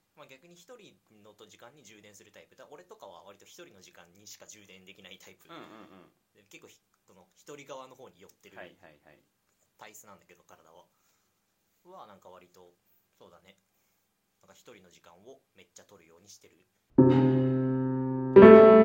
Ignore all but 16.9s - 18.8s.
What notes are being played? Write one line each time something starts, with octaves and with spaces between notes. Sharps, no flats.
C3
G3
A3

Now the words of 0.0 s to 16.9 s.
まあ、逆に一人のと時間に充電するタイプ。だ俺とかは割と一人の時間にしか充電できないタイプ、うんうんで結構ひこの一人側の方に寄ってる体質なんだけど体ははなんか割とそうだね。なんか一人の時間をめっちゃ取るようにしてる